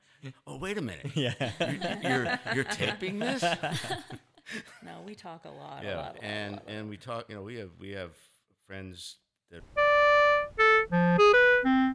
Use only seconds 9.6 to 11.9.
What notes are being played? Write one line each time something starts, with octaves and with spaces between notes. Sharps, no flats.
D5
A4
F3
G#4
B4
C4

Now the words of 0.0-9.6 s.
oh, wait a minute. yeah. You're you're taping this? no, we talk a lot. a yeah, lot, a lot, a and lot, a and we talk. You know, we have we have friends that